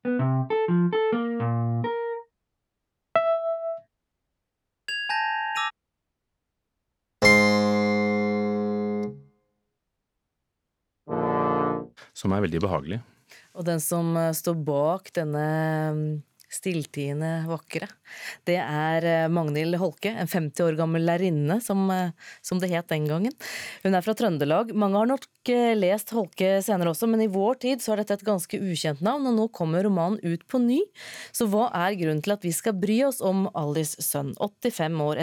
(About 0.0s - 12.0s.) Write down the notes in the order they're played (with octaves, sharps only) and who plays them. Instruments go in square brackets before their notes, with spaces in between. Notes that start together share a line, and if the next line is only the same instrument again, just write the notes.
[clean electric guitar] B3
C3
A4
F3
A4
A#3
A#2
A#4
[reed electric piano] E5
[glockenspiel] G#6 F7
G#5 A5 G6 A#6
D6 E6 A#6 D#7 F7
[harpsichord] G#2 C6
[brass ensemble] A#1 D#2 D3